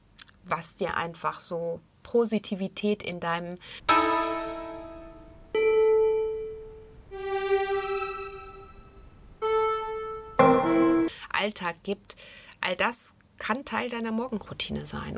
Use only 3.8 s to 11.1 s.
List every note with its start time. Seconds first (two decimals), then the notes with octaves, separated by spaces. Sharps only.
3.89 D#4 E4 A4 G#5
5.55 A4
7.10 G4
7.68 E6
9.43 A4
10.40 C4 A#4
10.64 E4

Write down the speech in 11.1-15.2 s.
Alltag gibt, all das kann Teil deiner Morgenroutine sein.